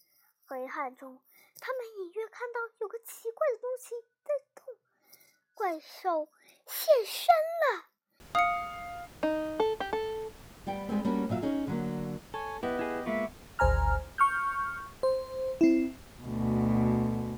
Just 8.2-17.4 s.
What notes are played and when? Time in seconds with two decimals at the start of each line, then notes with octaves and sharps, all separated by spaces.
8.35 F5 D#6 C#7
9.23 D#4
9.60 A4
9.80 G4
9.93 A4
10.67 G3 B3 G5
10.89 G3 G#3 B3 C4
11.05 G3 A#3 C#4 D4 F#4
11.29 A#2 F#3 E5 F5
11.42 C#4 D#4 G#4
11.67 D3 F#3 A#3
12.34 A4 C#5 G#5
12.63 B3 E4 G4 B4 D#5
12.79 E4 G#4
13.06 G#3 A#3 F4 E5 B5 C#6 D6
13.59 G#1 D2 C5 G#5 A#5 F6
14.18 C#6 F6 G6
15.03 C5
15.61 C4 E4
16.24 D2 B2